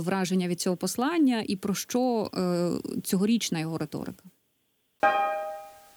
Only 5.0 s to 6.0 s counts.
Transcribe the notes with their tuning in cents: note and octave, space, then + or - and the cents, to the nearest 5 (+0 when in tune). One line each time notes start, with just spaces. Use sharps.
D#5 +0 G5 +35